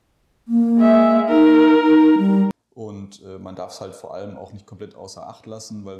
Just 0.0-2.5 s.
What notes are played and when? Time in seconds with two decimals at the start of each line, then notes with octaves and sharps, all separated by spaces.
0.48 A#3
0.79 G#3 E5
1.29 D#4 A#4
1.82 D#4
2.18 G3